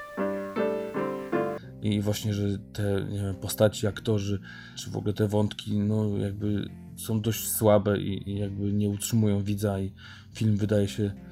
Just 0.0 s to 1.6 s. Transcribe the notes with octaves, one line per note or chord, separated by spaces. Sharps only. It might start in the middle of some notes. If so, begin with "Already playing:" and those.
Already playing: D5
G2 G3 D4
A2 G3 D4 A4
D3 G3 C4
G2 D3 A3 D4 F4